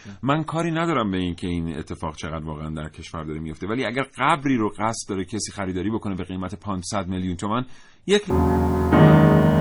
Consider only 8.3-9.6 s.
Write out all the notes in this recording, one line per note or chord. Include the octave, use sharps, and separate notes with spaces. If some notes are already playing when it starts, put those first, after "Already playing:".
Already playing: E1 D#2 C#3 F#3
F#1 E2 D#3 G#3 D#4